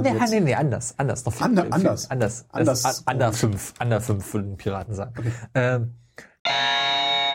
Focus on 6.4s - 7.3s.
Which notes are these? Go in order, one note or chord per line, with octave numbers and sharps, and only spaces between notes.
F5 G#5